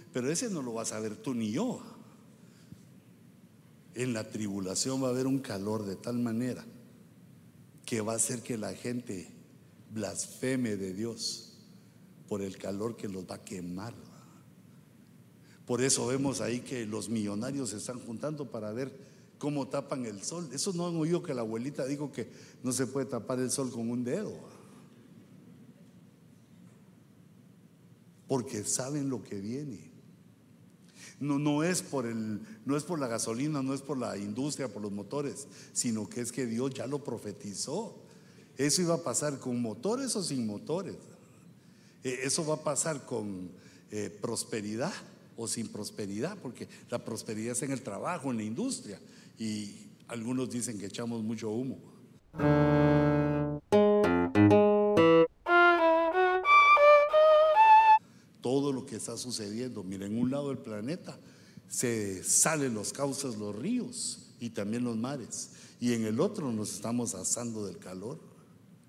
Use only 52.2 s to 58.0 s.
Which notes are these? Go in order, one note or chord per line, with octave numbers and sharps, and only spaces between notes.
D#2 D3
G#3
F2
G#2
G#3
E3
F4
E4
F#4
D6
D5
D#5
A5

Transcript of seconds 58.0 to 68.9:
Todo lo que está sucediendo, miren, en un lado del planeta se salen los cauces, los ríos y también los mares y en el otro nos estamos asando del calor.